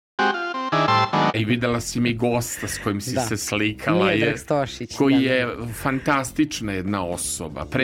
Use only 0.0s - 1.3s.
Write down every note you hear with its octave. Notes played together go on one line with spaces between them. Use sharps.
G#3 C4 F#4 G4
F4
C4
D#3 D4 E4 G#4
A2 G3 C5 A5 C6 E6
D#3 F#3 G#3 A3 B3 D4